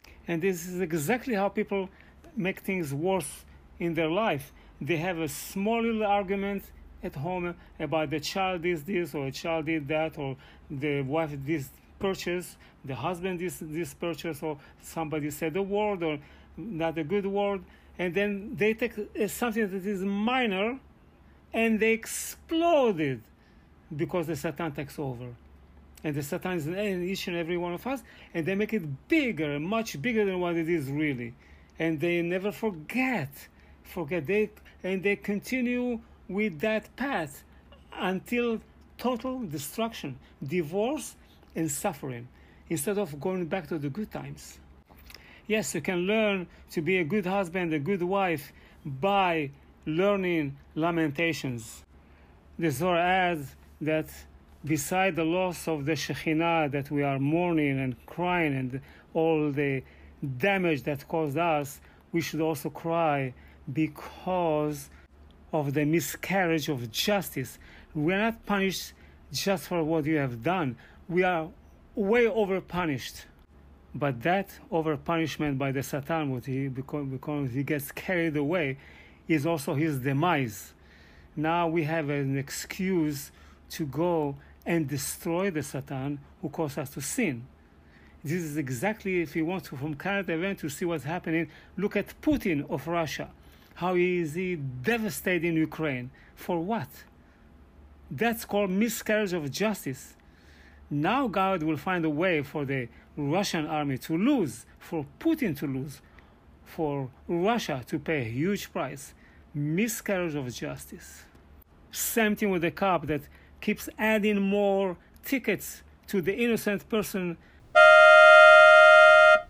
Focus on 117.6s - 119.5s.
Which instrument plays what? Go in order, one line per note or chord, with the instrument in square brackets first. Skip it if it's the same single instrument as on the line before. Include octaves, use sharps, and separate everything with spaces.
[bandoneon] D#5 F5